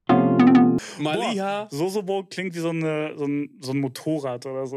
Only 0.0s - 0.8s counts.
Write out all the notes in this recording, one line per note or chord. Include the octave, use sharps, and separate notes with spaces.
C3 F3 A3 B3 C#4 F4
B3
C4
B3